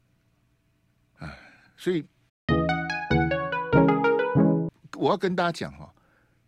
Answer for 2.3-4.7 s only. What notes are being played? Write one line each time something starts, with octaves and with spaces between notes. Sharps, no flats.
D#2 C#3 E3 D#5
F#5
G#5
D#2 C#3 E3 F#5
C#5
B4
C#2 C#3 E3 G#3 C#4 A#4
G#4
A#4
B4
C#2 C#3 E3 G#3 C#4